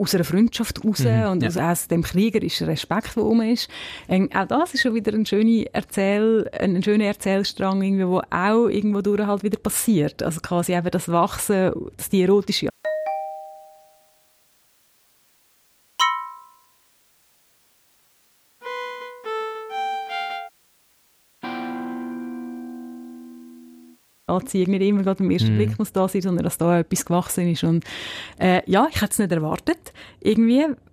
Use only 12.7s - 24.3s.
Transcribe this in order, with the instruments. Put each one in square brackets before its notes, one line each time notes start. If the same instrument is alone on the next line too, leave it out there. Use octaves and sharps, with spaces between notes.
[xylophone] D#5
G5
B5 C6 E6 A#6 C#7
[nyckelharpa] B4 C6
A4
G5
F5 G5
[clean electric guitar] B3 E4 F4 C5 D5 G5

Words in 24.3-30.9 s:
Anziehung nicht immer gerade im ersten mhm. Blick muss da sein, sondern dass da etwas gewachsen ist und äh, ja, ich hätte es nicht erwartet, irgendwie,